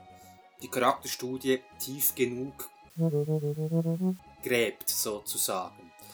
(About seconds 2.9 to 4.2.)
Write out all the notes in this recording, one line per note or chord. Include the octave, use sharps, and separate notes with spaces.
E3
D3
D#3
D3
D#3
E3
E3
F#3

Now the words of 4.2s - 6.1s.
gräbt, sozusagen.